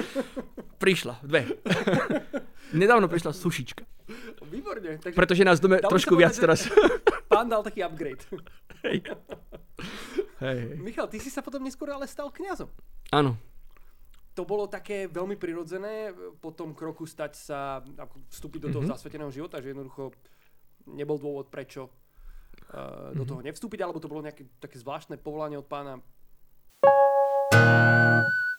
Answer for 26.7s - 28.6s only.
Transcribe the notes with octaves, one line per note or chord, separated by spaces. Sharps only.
C#5 G#5
A#2 D#3 F#6